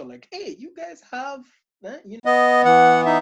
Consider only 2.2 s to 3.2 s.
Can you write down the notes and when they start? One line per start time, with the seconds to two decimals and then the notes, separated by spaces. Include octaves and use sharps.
2.25 B3 D#5
2.65 E3 F#5
3.05 D#4 E5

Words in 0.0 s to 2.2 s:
like, "Hey, you guys have eh, you